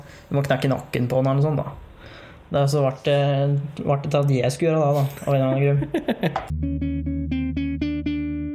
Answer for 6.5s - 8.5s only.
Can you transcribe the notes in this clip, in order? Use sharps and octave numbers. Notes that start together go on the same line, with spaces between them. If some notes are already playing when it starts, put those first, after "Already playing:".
Already playing: D#2 D3
C#4
C#4
C#4
C4
C#4
D4
D4